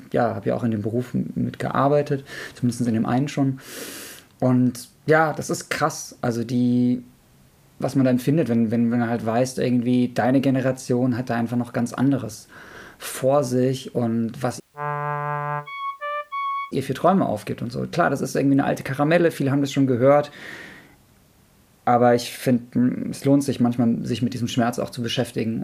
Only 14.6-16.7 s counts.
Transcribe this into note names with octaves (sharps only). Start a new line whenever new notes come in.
D3
C#6
D5
C#6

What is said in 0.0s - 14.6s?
ja, habe ja auch in dem Beruf mitgearbeitet, zumindest in dem einen schon. Und ja, das ist krass. Also die, was man dann findet, wenn, wenn, wenn man halt weiß, irgendwie deine Generation hat da einfach noch ganz anderes vor sich und was